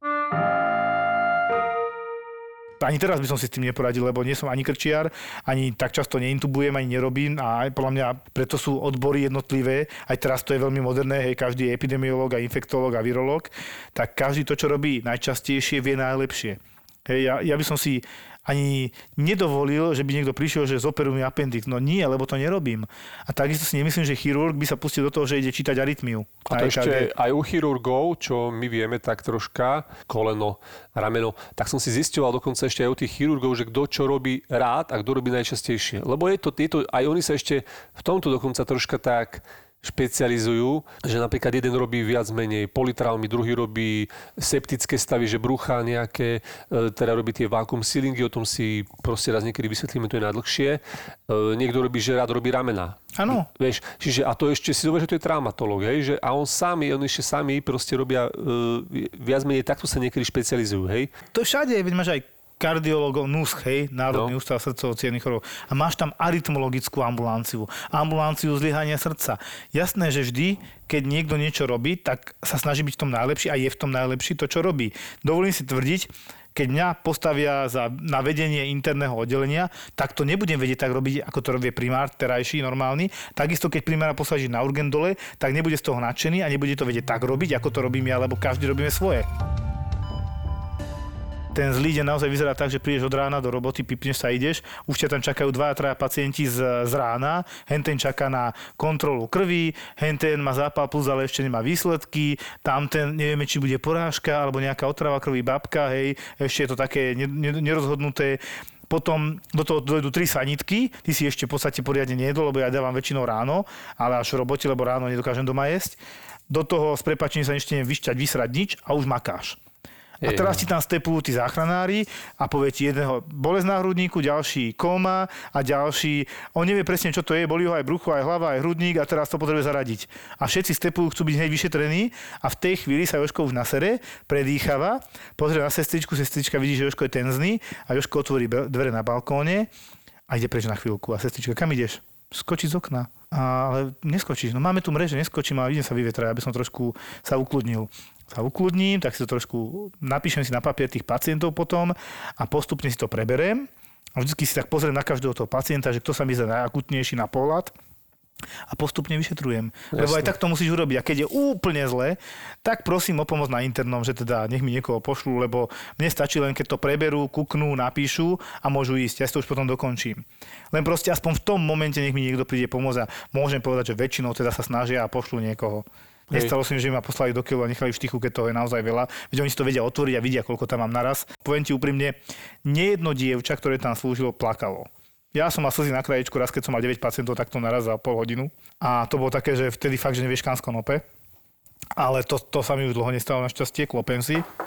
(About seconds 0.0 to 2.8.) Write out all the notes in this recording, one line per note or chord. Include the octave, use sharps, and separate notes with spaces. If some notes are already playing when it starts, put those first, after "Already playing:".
D4
A1 F5
A#4 D#6